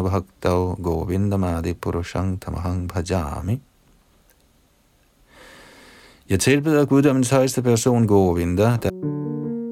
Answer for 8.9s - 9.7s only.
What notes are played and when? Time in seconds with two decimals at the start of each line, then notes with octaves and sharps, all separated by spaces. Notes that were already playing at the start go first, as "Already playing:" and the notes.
Already playing: F#3
9.03 D3
9.23 A#3
9.43 A#3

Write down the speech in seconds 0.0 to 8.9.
Bhaktav Govindamadi Purushang Tamahang Bhajami. Jeg tilbeder guddommens højeste person Govinda, der